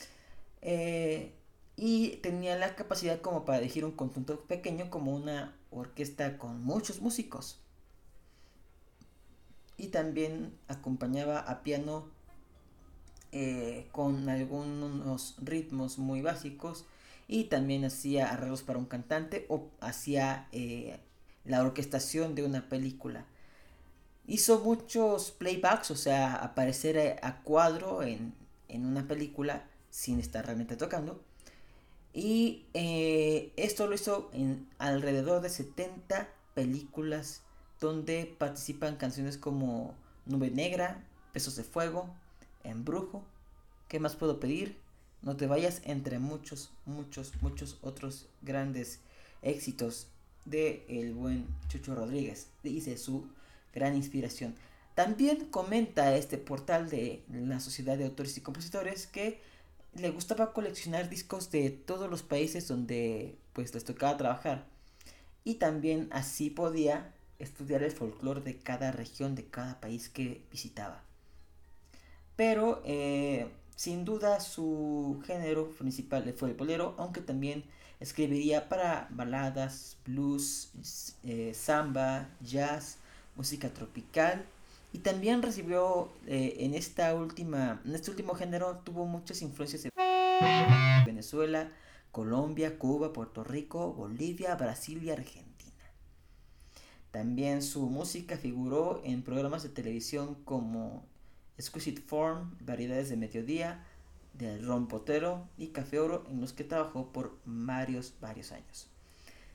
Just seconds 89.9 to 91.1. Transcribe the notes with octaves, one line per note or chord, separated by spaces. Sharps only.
F#4
E3 C6
C3 E5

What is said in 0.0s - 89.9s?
Eh, y tenía la capacidad como para dirigir un conjunto pequeño como una orquesta con muchos músicos. Y también acompañaba a piano eh, con algunos ritmos muy básicos y también hacía arreglos para un cantante o hacía eh, la orquestación de una película. Hizo muchos playbacks, o sea, aparecer a cuadro en, en una película sin estar realmente tocando y eh, esto lo hizo en alrededor de 70 películas donde participan canciones como Nube Negra, Pesos de Fuego, Embrujo, ¿qué más puedo pedir? No te vayas entre muchos, muchos, muchos otros grandes éxitos de el buen Chucho Rodríguez. Dice su gran inspiración. También comenta este portal de la Sociedad de Autores y Compositores que le gustaba coleccionar discos de todos los países donde pues les tocaba trabajar y también así podía estudiar el folclore de cada región de cada país que visitaba pero eh, sin duda su género principal fue el bolero aunque también escribiría para baladas blues eh, samba jazz música tropical y también recibió eh, en, esta última, en este último género, tuvo muchas influencias de